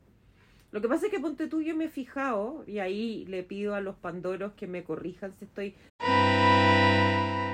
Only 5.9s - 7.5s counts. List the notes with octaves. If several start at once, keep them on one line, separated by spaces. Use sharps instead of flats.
G2 C4 E4 B4 A#5 B5